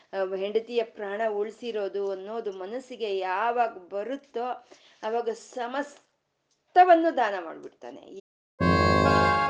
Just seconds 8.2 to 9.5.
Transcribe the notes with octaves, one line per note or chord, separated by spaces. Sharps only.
G#1 F2 C5 C#5
C#5 F5 G#5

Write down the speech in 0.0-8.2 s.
ಹೆಂಡತಿಯ ಪ್ರಾಣ ಉಳಿಸಿರೋದು ಅನ್ನೋದು ಮನಸ್ಸಿಗೆ ಯಾವಾಗ ಬರುತ್ತೋ ಅವಾಗ ಸಮಸ್ತವನ್ನು ದಾನ ಮಾಡಿಬಿಡ್ತಾನೆ.